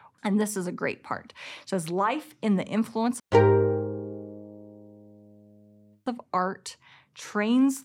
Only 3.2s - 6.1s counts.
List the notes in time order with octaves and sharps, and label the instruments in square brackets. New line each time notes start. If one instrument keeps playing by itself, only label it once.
[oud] G#2 G4 A#4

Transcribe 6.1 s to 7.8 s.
of art trains